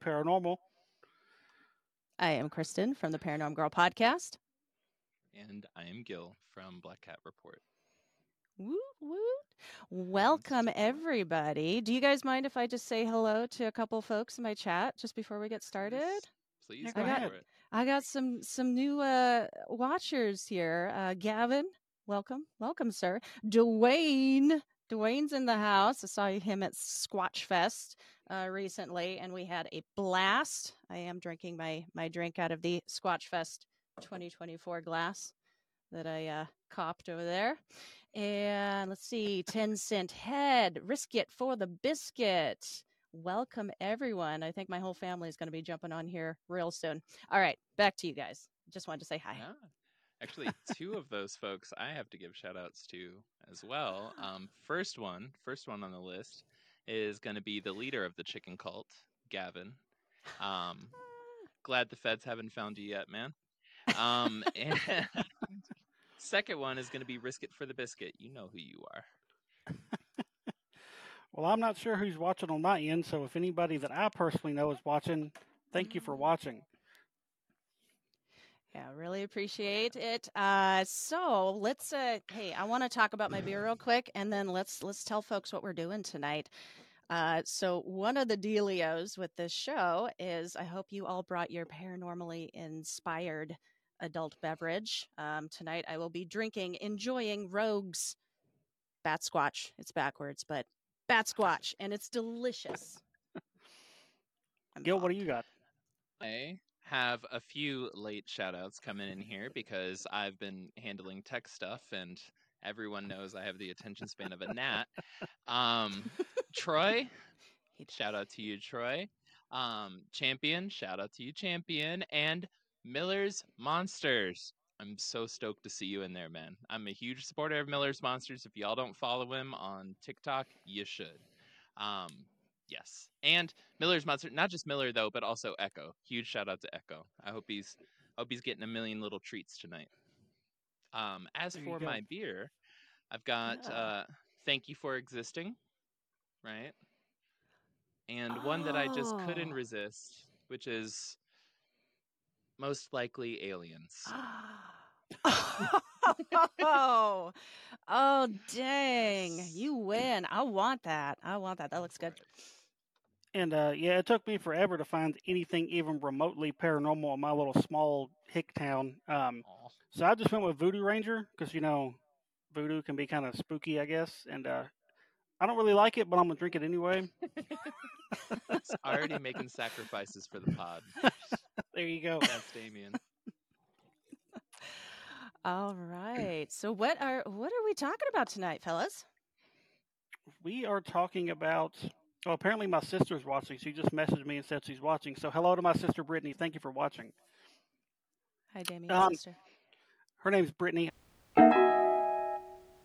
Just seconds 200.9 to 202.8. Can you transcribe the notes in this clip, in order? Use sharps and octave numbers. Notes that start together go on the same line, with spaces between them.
A#3 D#4 A4 E5 F#5
F#4 D#5 E5 G#5 A#5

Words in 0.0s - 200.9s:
Paranormal. I am Kristen from the Paranorm Girl podcast. And I am Gil from Black Cat Report. Woot woot. Welcome everybody. Do you guys mind if I just say hello to a couple folks in my chat just before we get started? Please Yeah, go go ahead. for it. I got some some new uh watchers here. Uh Gavin, welcome. Welcome, sir. Dwayne. Dwayne's in the house. I saw him at Squatch Fest uh, recently, and we had a blast. I am drinking my my drink out of the Squatch Fest 2024 glass that I uh, copped over there. And let's see, 10 cent head, risk it for the biscuit. Welcome, everyone. I think my whole family is going to be jumping on here real soon. All right, back to you guys. Just wanted to say hi. Yeah. Actually, two of those folks I have to give shout outs to as well. Um, first one, first one on the list is going to be the leader of the chicken cult, Gavin. Um, glad the feds haven't found you yet, man. Um, and second one is going to be Risk It for the Biscuit. You know who you are. Well, I'm not sure who's watching on my end, so if anybody that I personally know is watching, thank you for watching. Yeah, really appreciate it. Uh, so let's. Uh, hey, I want to talk about my beer real quick, and then let's let's tell folks what we're doing tonight. Uh, so one of the dealios with this show is I hope you all brought your paranormally inspired adult beverage. Um, tonight I will be drinking, enjoying Rogue's Bat Squatch. It's backwards, but Bat Squatch, and it's delicious. Gil, what do you got? I have a few late shout outs coming in here because I've been handling tech stuff and everyone knows I have the attention span of a gnat. Um, Troy, shout out to you, Troy. Um, Champion, shout out to you, Champion. And Miller's Monsters. I'm so stoked to see you in there, man. I'm a huge supporter of Miller's Monsters. If y'all don't follow him on TikTok, you should. Um, yes. And Miller's Monster, not just Miller though, but also Echo. Huge shout out to Echo. I hope he's I hope he's getting a million little treats tonight. Um, as There for my beer, I've got Yeah. uh, Thank You for Existing, right? And one that I just couldn't Oh. resist, which is most likely aliens. oh, oh, dang! You win. I want that. I want that. That looks good. And uh, yeah, it took me forever to find anything even remotely paranormal in my little small hick town. Um, Aw. so I just went with Voodoo Ranger because you know, voodoo can be kind of spooky, I guess. And uh, I don't really like it, but I'm gonna drink it anyway. It's already making sacrifices for the pod. There you go. That's Damion. All right. So what are what are we talking about tonight, fellas? We are talking about. Oh, apparently my sister's watching. She just messaged me and said she's watching. So hello to my sister Brittany. Thank you for watching. Hi, Damion, Um, sister. Her name's Brittany.